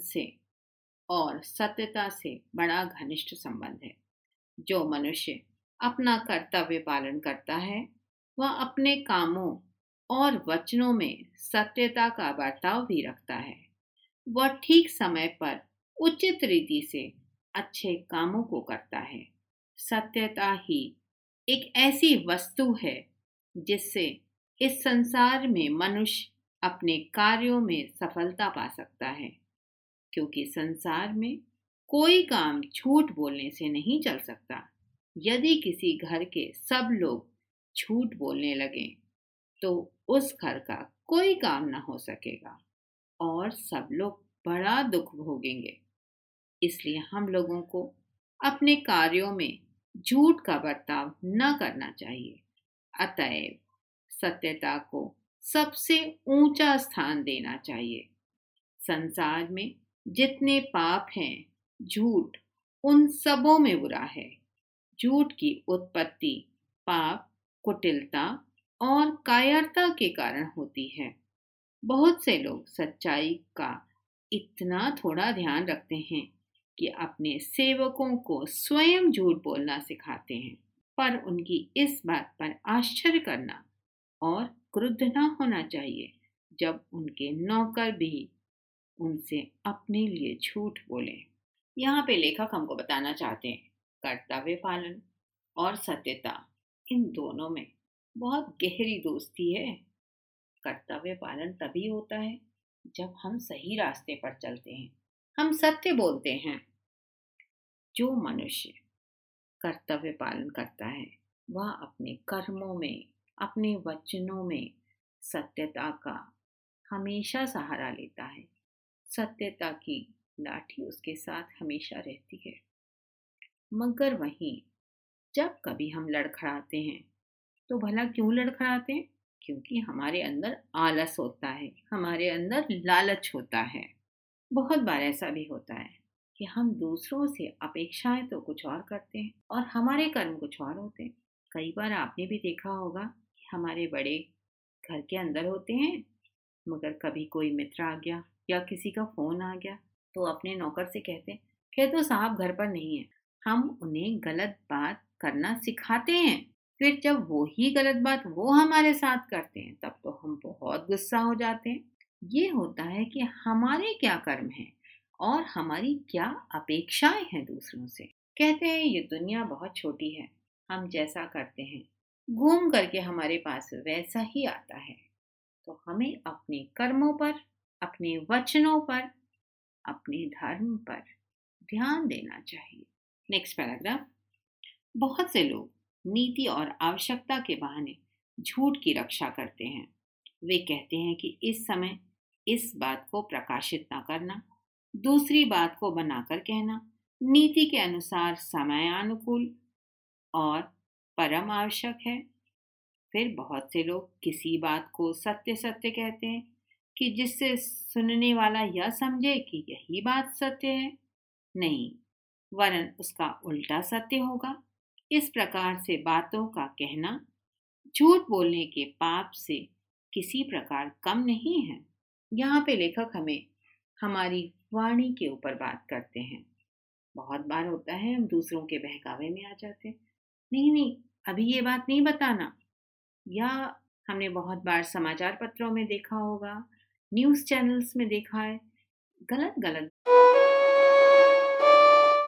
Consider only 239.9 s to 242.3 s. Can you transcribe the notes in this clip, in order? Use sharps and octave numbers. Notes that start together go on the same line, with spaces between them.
B4
C#5
D5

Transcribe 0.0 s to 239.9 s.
से और सत्यता से बड़ा घनिष्ठ संबंध है। जो मनुष्य अपना कर्तव्य पालन करता है, वह अपने कामों और वचनों में सत्यता का बर्ताव भी रखता है। वह ठीक समय पर उचित रीति से अच्छे कामों को करता है। सत्यता ही एक ऐसी वस्तु है, जिससे इस संसार में मनुष्य अपने कार्यों में सफलता पा सकता है। क्योंकि संसार में कोई काम झूठ बोलने से नहीं चल सकता। यदि किसी घर के सब लोग झूठ बोलने लगे तो उस घर का कोई काम न हो सकेगा और सब लोग बड़ा दुख भोगेंगे। इसलिए हम लोगों को अपने कार्यों में झूठ का बर्ताव न करना चाहिए। अतएव सत्यता को सबसे ऊँचा स्थान देना चाहिए। संसार में जितने पाप हैं, झूठ उन सबों में बुरा है। झूठ की उत्पत्ति पाप, कुटिलता और कायरता के कारण होती है। बहुत से लोग सच्चाई का इतना थोड़ा ध्यान रखते हैं कि अपने सेवकों को स्वयं झूठ बोलना सिखाते हैं, पर उनकी इस बात पर आश्चर्य करना और क्रुद्ध न होना चाहिए जब उनके नौकर भी उनसे अपने लिए झूठ बोले। यहाँ पे लेखक हमको बताना चाहते हैं, कर्तव्य पालन और सत्यता, इन दोनों में बहुत गहरी दोस्ती है। कर्तव्य पालन तभी होता है जब हम सही रास्ते पर चलते हैं, हम सत्य बोलते हैं। जो मनुष्य कर्तव्य पालन करता है, वह अपने कर्मों में, अपने वचनों में सत्यता का हमेशा सहारा लेता है। सत्यता की लाठी उसके साथ हमेशा रहती है। मगर वहीं, जब कभी हम लड़खड़ाते हैं तो भला क्यों लड़खड़ाते हैं? क्योंकि हमारे अंदर आलस होता है, हमारे अंदर लालच होता है। बहुत बार ऐसा भी होता है कि हम दूसरों से अपेक्षाएँ तो कुछ और करते हैं और हमारे कर्म कुछ और होते हैं। कई बार आपने भी देखा होगा कि हमारे बड़े घर के अंदर होते हैं, मगर कभी कोई मित्र आ गया। या किसी का फ़ोन आ गया तो अपने नौकर से कहते कह तो साहब घर पर नहीं है। हम उन्हें गलत बात करना सिखाते हैं। फिर जब वो ही गलत बात वो हमारे साथ करते हैं, तब तो हम बहुत गुस्सा हो जाते हैं। ये होता है कि हमारे क्या कर्म हैं और हमारी क्या अपेक्षाएँ हैं दूसरों से। कहते हैं, ये दुनिया बहुत छोटी है, हम जैसा करते हैं। घूम करके हमारे पास वैसा ही आता है। तो हमें अपने कर्मों पर अपने वचनों पर, अपने धर्म पर ध्यान देना चाहिए। नेक्स्ट पैराग्राफ बहुत से लोग नीति और आवश्यकता के बहाने झूठ की रक्षा करते हैं। वे कहते हैं कि इस समय इस बात को प्रकाशित न करना, दूसरी बात को बनाकर कहना, नीति के अनुसार समयानुकूल और परम आवश्यक है। फिर बहुत से लोग किसी बात को सत्य सत्य कहते हैं। कि जिससे सुनने वाला यह समझे कि यही बात सत्य है। नहीं, वरन उसका उल्टा सत्य होगा। इस प्रकार से बातों का कहना झूठ बोलने के पाप से किसी प्रकार कम नहीं है। यहाँ पे लेखक हमें हमारी वाणी के ऊपर बात करते हैं। बहुत बार होता है हम दूसरों के बहकावे में आ जाते हैं। नहीं नहीं, अभी ये बात नहीं बताना। या हमने बहुत बार समाचार पत्रों में देखा होगा न्यूज़ चैनल्स में देखा है गलत गलत